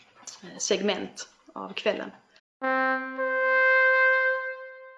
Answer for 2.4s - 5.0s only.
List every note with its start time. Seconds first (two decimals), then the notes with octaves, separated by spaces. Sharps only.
2.63 C4
3.19 C5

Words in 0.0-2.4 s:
segment av kvällen.